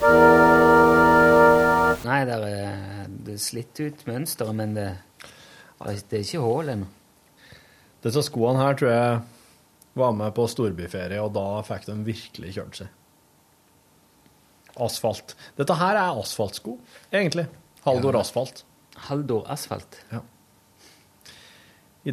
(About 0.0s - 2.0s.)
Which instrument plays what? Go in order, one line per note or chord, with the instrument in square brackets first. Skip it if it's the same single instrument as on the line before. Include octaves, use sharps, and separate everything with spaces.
[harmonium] E2 A#4 D5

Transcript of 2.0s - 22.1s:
Nei, der er, det er slitt ut mønsteret, men det, det er ikke hull ennå. Disse skoene her tror jeg var med på storbyferie, og da fikk de virkelig kjørt seg. Asfalt. Dette her er asfaltsko, egentlig. Haldor Ja. Asfalt. Haldor Asfalt. Ja. I